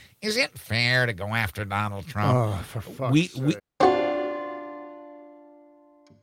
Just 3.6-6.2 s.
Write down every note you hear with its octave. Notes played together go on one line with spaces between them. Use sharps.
C4 D4 F4 F#4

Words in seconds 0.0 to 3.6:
is it fair to go after Donald Trump? Oh, we, we sake.